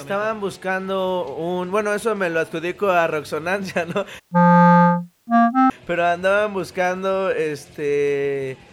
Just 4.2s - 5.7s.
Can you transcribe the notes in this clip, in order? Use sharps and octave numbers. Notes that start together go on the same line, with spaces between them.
F3
A#3
C4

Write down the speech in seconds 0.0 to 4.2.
Estaban buscando un. Bueno, eso me lo adjudico a Roxonancia, ¿no?